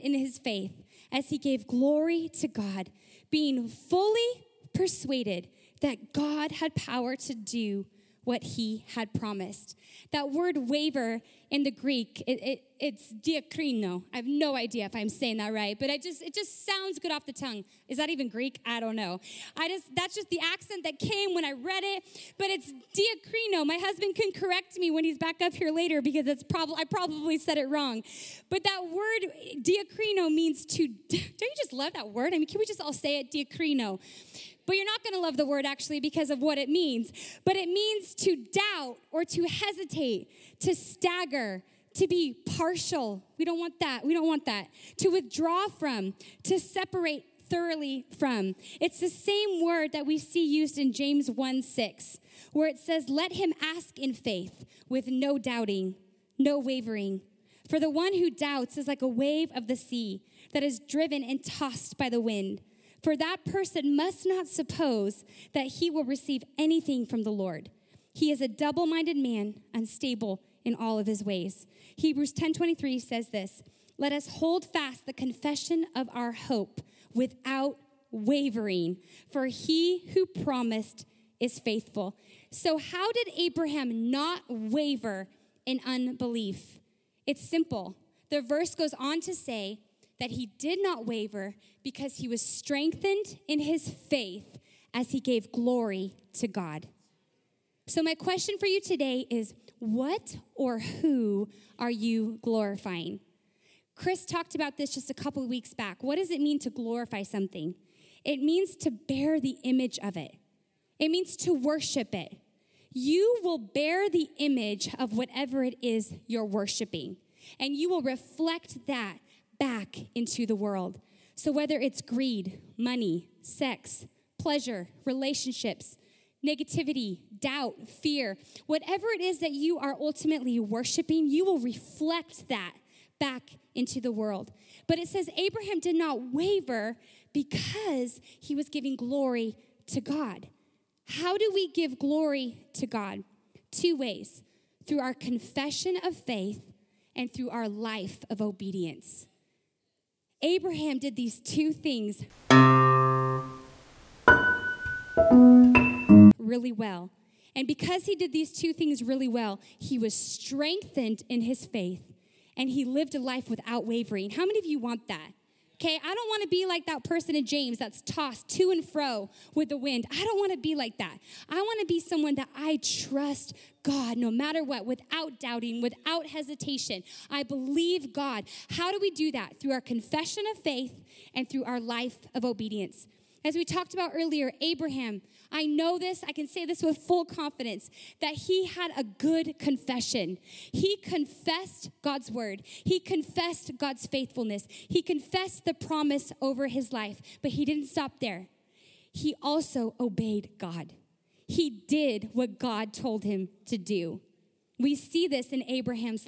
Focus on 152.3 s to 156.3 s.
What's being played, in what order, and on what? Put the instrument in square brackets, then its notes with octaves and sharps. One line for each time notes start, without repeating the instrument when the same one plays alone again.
[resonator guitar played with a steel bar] C3
[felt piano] F#6
E5
B3
E7
G#2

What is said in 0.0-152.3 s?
in his faith as he gave glory to God, being fully persuaded that God had power to do what he had promised. That word waver in the Greek, it, it, it's diakrino. I have no idea if I'm saying that right, but I just it just sounds good off the tongue. Is that even Greek? I don't know. I just that's just the accent that came when I read it, but it's diakrino. My husband can correct me when he's back up here later because it's probably I probably said it wrong. But that word diakrino means to don't you just love that word? I mean, can we just all say it diakrino? But you're not going to love the word actually because of what it means. But it means to doubt or to hesitate, to stagger, to be partial. We don't want that. We don't want that. To withdraw from, to separate thoroughly from. It's the same word that we see used in James 1 6, where it says, Let him ask in faith with no doubting, no wavering. For the one who doubts is like a wave of the sea that is driven and tossed by the wind. For that person must not suppose that he will receive anything from the Lord. He is a double-minded man, unstable in all of his ways. Hebrews 10:23 says this, "Let us hold fast the confession of our hope without wavering, for he who promised is faithful." So how did Abraham not waver in unbelief? It's simple. The verse goes on to say, that he did not waver because he was strengthened in his faith as he gave glory to God. So, my question for you today is what or who are you glorifying? Chris talked about this just a couple of weeks back. What does it mean to glorify something? It means to bear the image of it, it means to worship it. You will bear the image of whatever it is you're worshiping, and you will reflect that back into the world. So, whether it's greed, money, sex, pleasure, relationships, negativity, doubt, fear, whatever it is that you are ultimately worshiping, you will reflect that back into the world. But it says Abraham did not waver because he was giving glory to God. How do we give glory to God? Two ways through our confession of faith and through our life of obedience. Abraham did these two things